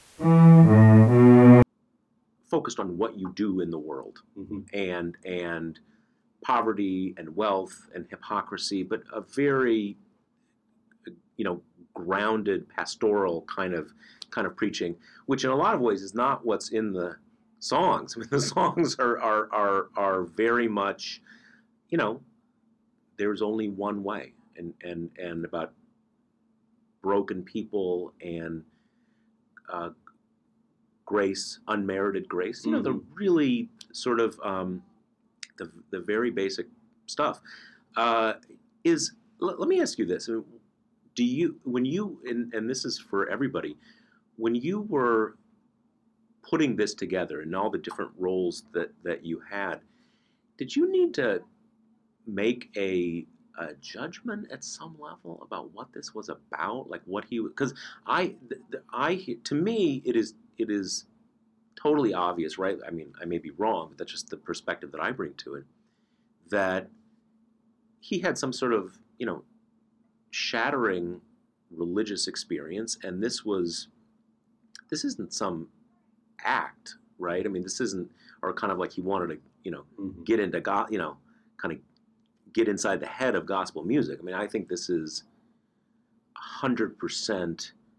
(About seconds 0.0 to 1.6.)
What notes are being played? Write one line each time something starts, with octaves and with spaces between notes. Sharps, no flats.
E3
A2
B2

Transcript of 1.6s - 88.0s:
focused on what you do in the world Mhm. and and poverty and wealth and hypocrisy, but a very you know grounded pastoral kind of kind of preaching, which in a lot of ways is not what's in the songs. I mean, the songs are are are are very much, you know, there's only one way, and and and about broken people and uh, grace, unmerited grace. You know, the really sort of um, the the very basic stuff. Uh, is let, let me ask you this: Do you when you and, and this is for everybody when you were putting this together and all the different roles that that you had, did you need to make a a judgment at some level about what this was about, like what he because I I to me it is it is totally obvious, right? I mean, I may be wrong, but that's just the perspective that I bring to it. That he had some sort of you know shattering religious experience, and this was this isn't some act, right? I mean, this isn't or kind of like he wanted to you know Mhm. get into God, you know, kind of get inside the head of gospel music. I mean, I think this is hundred percent